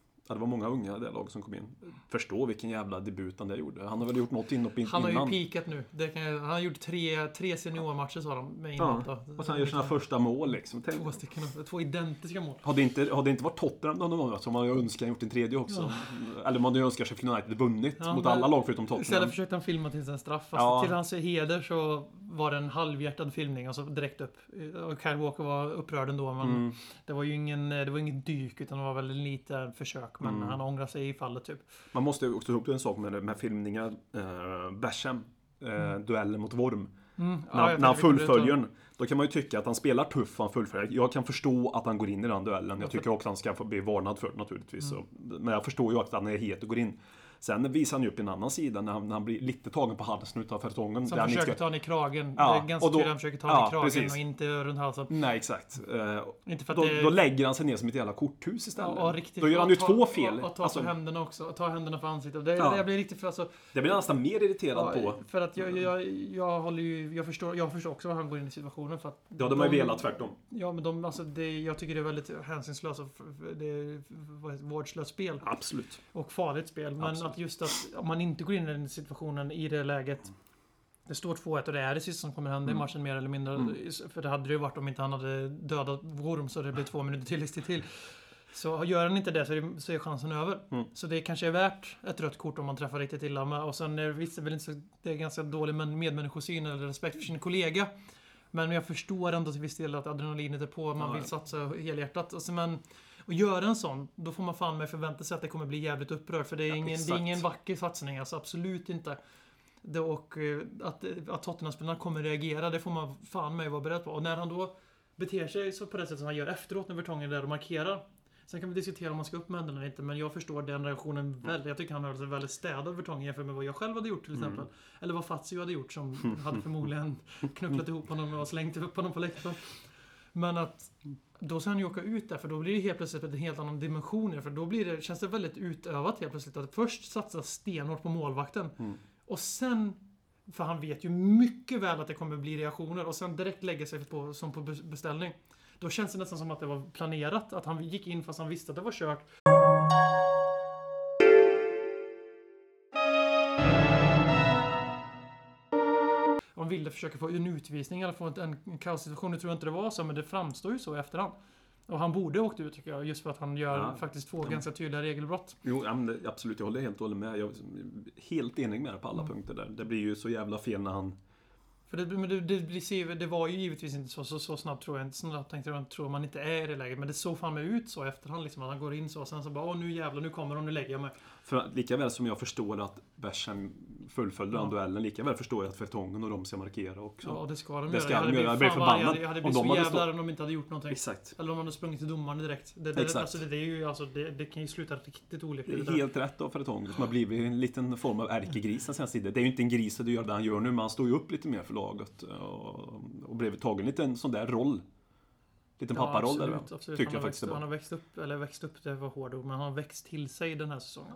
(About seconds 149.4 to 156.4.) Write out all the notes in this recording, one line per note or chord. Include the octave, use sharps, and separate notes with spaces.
D#3 C#5
F#5 A#5 G#6
F4 G4 A4
C#4 D#5
A1 D3 D#3 F3 E5
B2 B3 E5 A#5
D4 A#4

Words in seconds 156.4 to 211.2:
Och han ville försöka få en utvisning eller få en, en kaossituation. Nu tror jag inte det var så, men det framstår ju så i efterhand. Och han borde ha åkt ut tycker jag, just för att han gör Ja. faktiskt två ganska tydliga regelbrott. Jo, ja, absolut. Jag håller helt och hållet med. Jag är helt enig med dig på alla Mm. punkter där. Det blir ju så jävla fel när han... För det, men det, det, det, ser- det var ju givetvis inte så, så, så snabbt tror jag inte. Snabbt tänkte jag tror man inte är i det läget. Men det såg fan ut så i efterhand liksom. Att han går in så och sen så bara åh nu jävlar, nu kommer de, nu lägger jag mig. För lika väl som jag förstår att Bärsen fullföljde den duellen, lika väl förstår jag att Fertongen och de ska markera också. Ja, det ska de Det göra. ska Jag hade de göra. Jag blivit blir förbannad Jag hade om blivit de så hade jävlar stått- om de inte hade gjort någonting. Exakt. Eller om de hade sprungit till domaren direkt. Det, det, Exakt. Alltså, det, är ju alltså, det, det kan ju sluta riktigt Det olyckligt. är det där. helt rätt av Fertongen som har blivit en liten form av ärkegris den senaste tiden. Det är ju inte en gris att göra det han gör nu, men han står ju upp lite mer för laget. Och, och blev tagen lite en sån där roll. Liten papparoll absolut, eller? absolut. Tycker han jag har faktiskt växt, Han har växt upp, eller växt upp, det var hård men han har växt till sig den här säsongen.